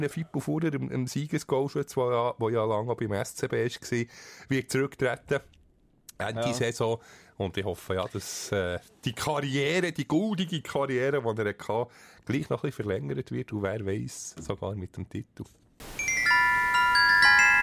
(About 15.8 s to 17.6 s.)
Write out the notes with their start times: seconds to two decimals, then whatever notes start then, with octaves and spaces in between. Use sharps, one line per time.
15.99 D7
16.08 C7
16.17 B6
16.26 B5 F6 A6
16.74 B5 F6
16.95 G#6
17.09 A6
17.22 G#5 C6 F6 G#6 B6
17.39 C7 E7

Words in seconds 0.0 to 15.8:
einen Fippo Fuhrer, einem, einem Siegesgoalschütz, der ja, wo ja lange beim SCB war, wird zurücktreten. Ende Ja. Saison. Und ich hoffe ja, dass äh, die Karriere, die goldige Karriere, die er hatte, gleich noch ein bisschen verlängert wird. Und wer weiß, sogar mit dem Titel.